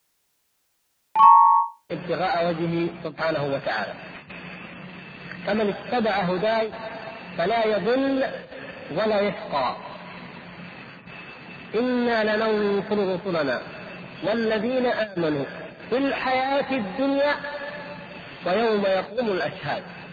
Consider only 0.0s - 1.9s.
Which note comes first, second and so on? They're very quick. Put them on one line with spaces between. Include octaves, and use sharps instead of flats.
A5 C#6 A#5